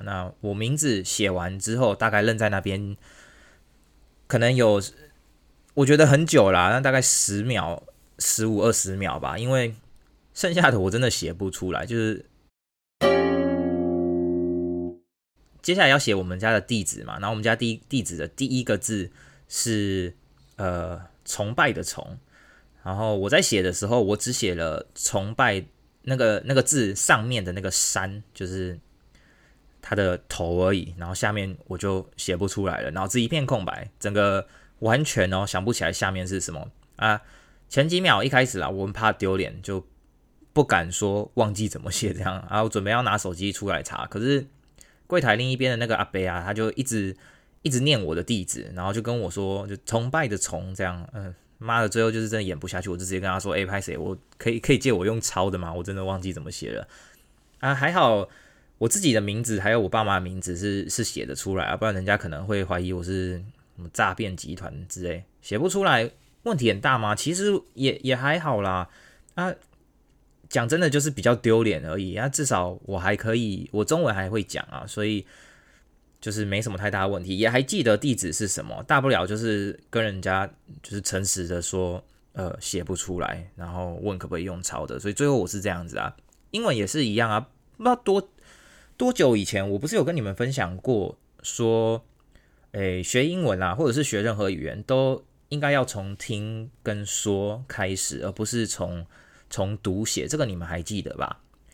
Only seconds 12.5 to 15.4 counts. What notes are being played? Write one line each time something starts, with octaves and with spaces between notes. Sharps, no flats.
F2 C#4 G4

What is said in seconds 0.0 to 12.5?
那我名字写完之后，大概愣在那边，可能有。我觉得很久啦，那大概十秒、十五、二十秒吧，因为剩下的我真的写不出来。就是